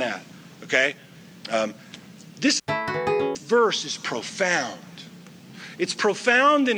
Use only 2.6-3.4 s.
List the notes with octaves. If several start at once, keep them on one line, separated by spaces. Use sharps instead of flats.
A3 E4
F#4
E3
G#4
C#4